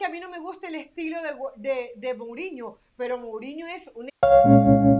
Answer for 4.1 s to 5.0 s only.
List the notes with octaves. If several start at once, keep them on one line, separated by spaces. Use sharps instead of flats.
C2 C#5 F5
A#2 G#3 C#4
C2